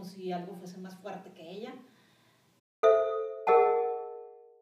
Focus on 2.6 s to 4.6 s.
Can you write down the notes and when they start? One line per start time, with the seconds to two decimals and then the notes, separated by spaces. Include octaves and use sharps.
2.83 A4 C5 E5
3.47 G#4 A#4 D#5 F#5 A5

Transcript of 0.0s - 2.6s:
si algo fuese más fuerte que ella.